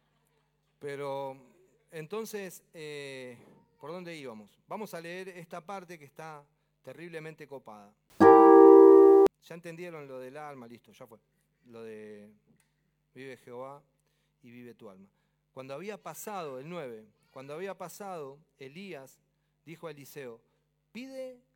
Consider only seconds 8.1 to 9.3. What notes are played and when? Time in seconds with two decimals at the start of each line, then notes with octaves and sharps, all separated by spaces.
8.20 E4 G4 A#4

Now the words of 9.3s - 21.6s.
Ya entendieron lo del alma, listo, ya fue. Lo de vive Jehová y vive tu alma. Cuando había pasado, el 9, cuando había pasado, Elías dijo a Eliseo, pide